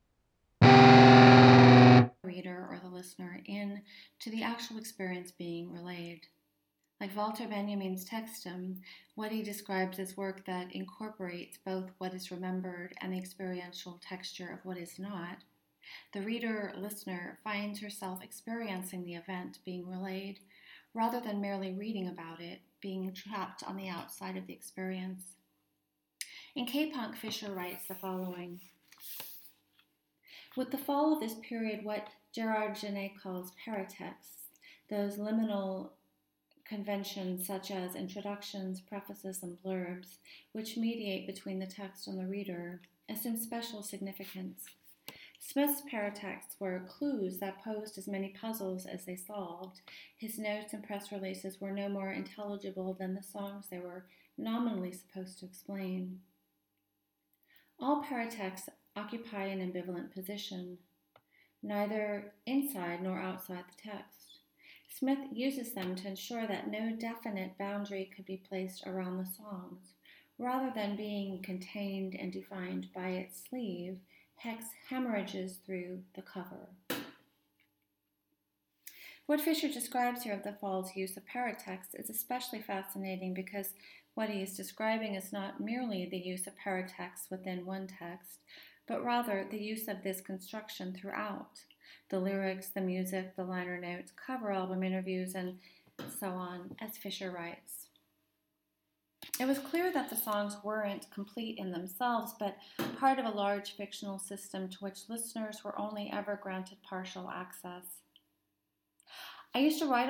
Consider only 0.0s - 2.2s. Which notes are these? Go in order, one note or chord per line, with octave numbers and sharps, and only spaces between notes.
B2 G4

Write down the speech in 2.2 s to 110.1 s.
reader or the listener in to the actual experience being relayed. Like Walter Benjamin's Textum, what he describes as work that incorporates both what is remembered and the experiential texture of what is not, the reader listener finds herself experiencing the event being relayed rather than merely reading about it, being trapped on the outside of the experience. In K Punk, Fisher writes the following With the fall of this period, what Gerard Genette calls paratexts, those liminal conventions such as introductions, prefaces, and blurbs, which mediate between the text and the reader, assume special significance. Smith's paratexts were clues that posed as many puzzles as they solved. His notes and press releases were no more intelligible than the songs they were nominally supposed to explain. All paratexts occupy an ambivalent position, neither inside nor outside the text. Smith uses them to ensure that no definite boundary could be placed around the songs. Rather than being contained and defined by its sleeve, hex hemorrhages through the cover. What Fisher describes here of the fall's use of paratext is especially fascinating because what he is describing is not merely the use of paratext within one text, but rather the use of this construction throughout. The lyrics, the music, the liner notes, cover album interviews, and so on, as Fisher writes. It was clear that the songs weren't complete in themselves, but part of a large fictional system to which listeners were only ever granted partial access. I used to write